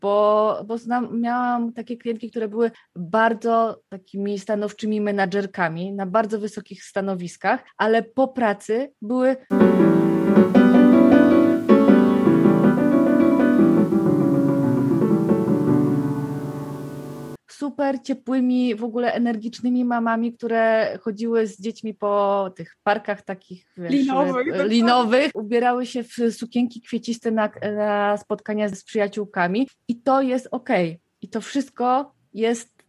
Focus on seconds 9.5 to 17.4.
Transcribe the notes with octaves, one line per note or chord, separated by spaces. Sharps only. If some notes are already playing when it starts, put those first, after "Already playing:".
Already playing: G3 B3 C#4
F#3 A3
E3 G3
G3
F#3 A3
G3 B3
B3 D4
C#4 E4
B3 D4
C#4 E4
A3 C#4
G3 B3
C#3 E3
E3 G3
G3 B3
B3 D4
C#4 E4
B3 D4
C#4 E4
E4
B3 D4
E3 G3
F#3 A3
E3 G3
D3 F#3
C#3 E3
C#3
C#3
B2
C#3
C#3 E3
A3
E3 G3
F#3 A3
D3 F#3
B2 D3
C#3